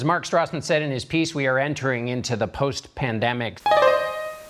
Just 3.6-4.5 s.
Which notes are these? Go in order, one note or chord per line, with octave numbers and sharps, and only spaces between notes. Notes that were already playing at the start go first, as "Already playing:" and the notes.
G#5
D#5
D5
C5
D#5